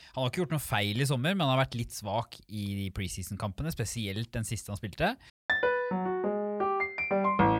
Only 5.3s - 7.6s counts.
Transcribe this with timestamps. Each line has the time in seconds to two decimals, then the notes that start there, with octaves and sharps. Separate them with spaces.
5.50 A6
5.63 B4
5.91 F#3
6.05 F#4
6.24 G#3
6.60 G4
6.80 C7
6.98 D7
7.11 G3
7.24 C6
7.39 A1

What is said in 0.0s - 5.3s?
Han har ikke gjort noe feil i sommer, men han har vært litt svak i de preseason-kampene, spesielt den siste han spilte,